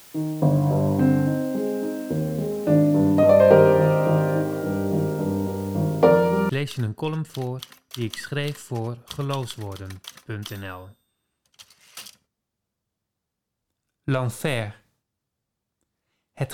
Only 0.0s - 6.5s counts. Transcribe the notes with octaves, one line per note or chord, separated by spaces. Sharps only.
D#3
G1
G2
D3 C4
D#4
G#3
D#4
D#2
G#3
G#1 D4
G2
G2 D#5
D5
C5
G#1 G4 A#4
G#1
G#1
D#3
G2
G#1
G2
G2
G#1
F2 A#4 D5
G3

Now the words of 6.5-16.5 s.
lees je een column voor die ik schreef voor geloofswoorden.nl. L'enfer. Het